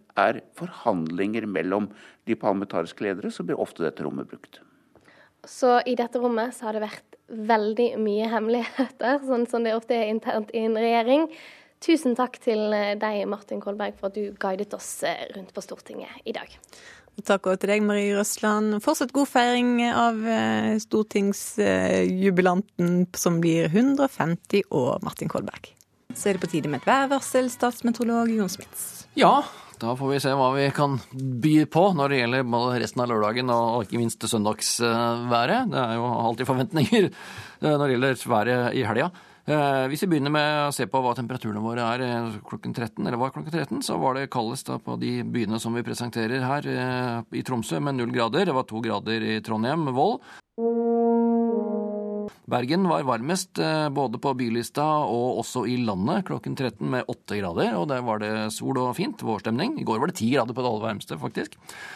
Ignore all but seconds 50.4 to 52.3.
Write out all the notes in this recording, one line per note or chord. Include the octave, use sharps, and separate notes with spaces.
A#3
G#3